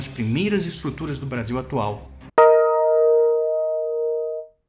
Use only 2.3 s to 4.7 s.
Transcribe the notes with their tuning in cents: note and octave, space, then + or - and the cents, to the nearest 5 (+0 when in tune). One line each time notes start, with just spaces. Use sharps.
A#4 +0 D#5 +15